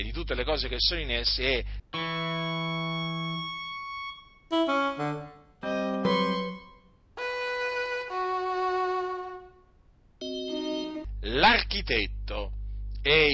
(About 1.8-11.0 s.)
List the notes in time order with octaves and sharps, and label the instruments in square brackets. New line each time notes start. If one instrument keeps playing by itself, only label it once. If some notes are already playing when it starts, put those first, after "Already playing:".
[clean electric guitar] E3 [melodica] C#6
[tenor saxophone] E4
C#4
D3
[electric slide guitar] G3 C4 [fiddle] D#5
[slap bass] F#3 [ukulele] B4 [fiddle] C6 C#6
[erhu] B4
F#4
[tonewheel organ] C4 F#4 D#5
[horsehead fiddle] D#4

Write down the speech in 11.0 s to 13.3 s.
l'architetto e